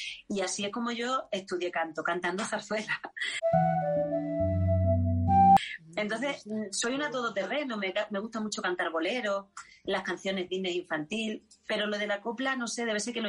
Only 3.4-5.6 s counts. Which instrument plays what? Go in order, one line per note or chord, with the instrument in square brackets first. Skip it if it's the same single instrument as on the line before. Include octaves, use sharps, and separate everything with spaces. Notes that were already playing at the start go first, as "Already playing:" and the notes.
[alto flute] E5
[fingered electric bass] E3 [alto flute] F#5
[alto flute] D5
[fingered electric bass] D4
[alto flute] E5
[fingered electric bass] F#2
B3
[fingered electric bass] F#3 [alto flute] G5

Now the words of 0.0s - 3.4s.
Y así es como yo estudié canto, cantando zarzuela.